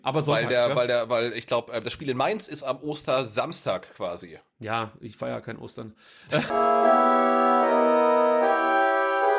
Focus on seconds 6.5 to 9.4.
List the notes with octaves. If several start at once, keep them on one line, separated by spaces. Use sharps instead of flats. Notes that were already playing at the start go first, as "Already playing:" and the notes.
Already playing: A#3 E4 G#4 C#5 E5
B3 E4 G4 C#5 E5
B3 E4 A#4 D#5
E4 G4 C#5 G5
G#4 B4 G5